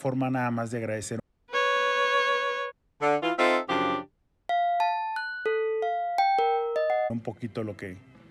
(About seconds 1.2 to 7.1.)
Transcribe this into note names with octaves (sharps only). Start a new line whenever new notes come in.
B4 C#5
D3
E3 F4
C4 D#4 F4 A4 E5
F#2 C#3 F3 D4 G4
F5
A5
F#6
A4
F5
G5
A#4
D#5
F#5